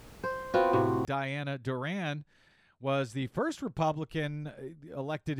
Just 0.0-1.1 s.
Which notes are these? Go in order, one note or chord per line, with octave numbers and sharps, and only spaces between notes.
C5
B3 C4 F4 F#4
A2 C3 F#4